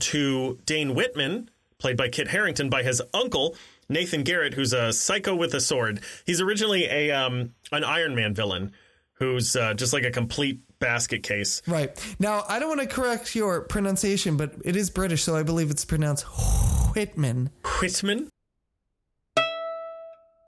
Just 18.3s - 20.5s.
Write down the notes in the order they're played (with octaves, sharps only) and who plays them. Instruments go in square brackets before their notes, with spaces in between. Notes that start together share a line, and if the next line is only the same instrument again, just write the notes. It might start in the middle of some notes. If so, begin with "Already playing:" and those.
[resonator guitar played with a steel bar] E5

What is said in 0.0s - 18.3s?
to Dane Whitman, played by Kit Harington, by his uncle Nathan Garrett, who's a psycho with a sword. He's originally a um, an Iron Man villain who's uh, just like a complete basket case. Right. Now, I don't want to correct your pronunciation, but it is British, so I believe it's pronounced Whitman. Whitman.